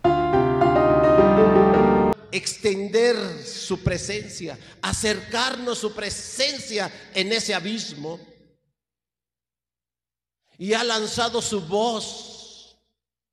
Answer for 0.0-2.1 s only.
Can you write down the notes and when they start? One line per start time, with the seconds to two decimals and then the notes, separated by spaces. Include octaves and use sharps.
0.04 D2 F4 F5
0.33 C3 G4 G5
0.61 D2 F4 F5
0.75 D#4 D#5
0.89 D2
1.03 D#4 D#5
1.18 F3 G3 G4
1.36 A3 A4
1.46 F3
1.55 G3 G4
1.74 D2 A#3 A#4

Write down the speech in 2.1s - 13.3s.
extender su presencia, acercarnos su presencia en ese abismo y ha lanzado su voz